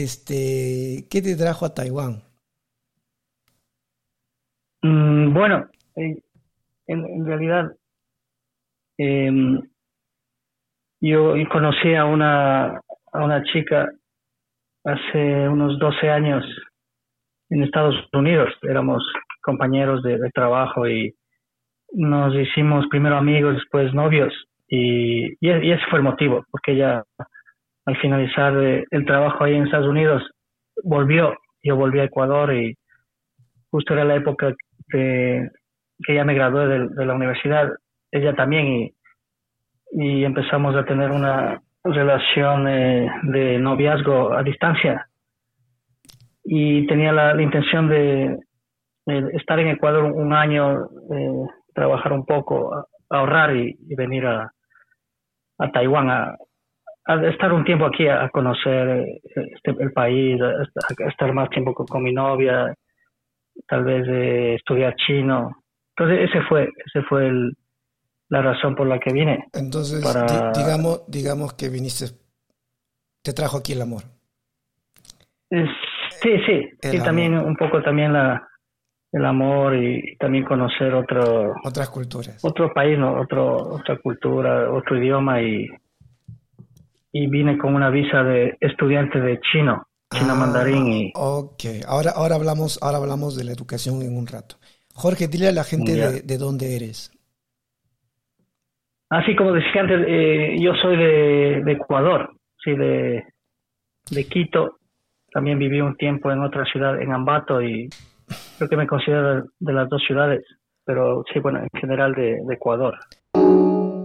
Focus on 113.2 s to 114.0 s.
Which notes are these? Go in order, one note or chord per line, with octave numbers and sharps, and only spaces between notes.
F#3 D4 D#4 F#4 G#4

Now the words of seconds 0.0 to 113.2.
este, ¿qué te trajo a Taiwán? Mm, bueno, eh, en, realidad em, yo conocí a una, a una chica hace unos 12 años en Estados Unidos. Éramos compañeros de, trabajo y nos hicimos primero amigos, después novios. Y, y, ese fue el motivo, porque ella al finalizar el trabajo ahí en Estados Unidos volvió. Yo volví a Ecuador y justo era la época de, que ya me gradué de, la universidad, ella también, y, y empezamos a tener una relación eh, de noviazgo a distancia. Y tenía la, intención de, estar en Ecuador un, año, eh, trabajar un poco, ahorrar y, venir a, a Taiwán a, estar un tiempo aquí a, conocer este, el país, a, estar más tiempo con, mi novia, tal vez estudiar chino. Entonces ese fue, ese fue el, la razón por la que vine. Entonces, digamos, digamos que viniste, te trajo aquí el amor. Sí, sí, y también un poco también la, el amor y también conocer otro otras culturas otro país no otro otra cultura otro idioma y y vine con una visa de estudiante de chino chino ah, mandarín y ok ahora ahora hablamos ahora hablamos de la educación en un rato Jorge dile a la gente de, de, dónde eres así como decía antes eh, yo soy de, de Ecuador sí de de Quito también viví un tiempo en otra ciudad en Ambato y creo que me considero de las dos ciudades, pero sí, bueno, en general de, Ecuador.